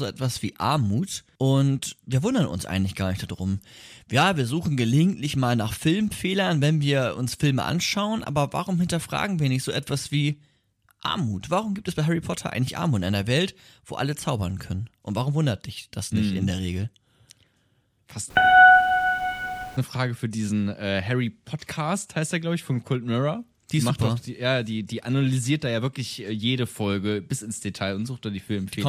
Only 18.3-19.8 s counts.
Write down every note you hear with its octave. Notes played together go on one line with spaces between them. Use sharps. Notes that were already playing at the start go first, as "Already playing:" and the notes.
F#5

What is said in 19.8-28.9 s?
eine Frage für diesen äh, Harry Podcast, heißt er, glaube ich, von Cult Mirror. Die ist macht super. doch die, ja, die, die analysiert da ja wirklich äh, jede Folge bis ins Detail und sucht da die Filmfehler.